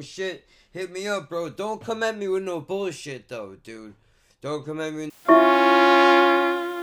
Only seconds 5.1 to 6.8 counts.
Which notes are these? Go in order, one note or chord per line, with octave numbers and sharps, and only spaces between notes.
C#4 E4 F4 E5 C#6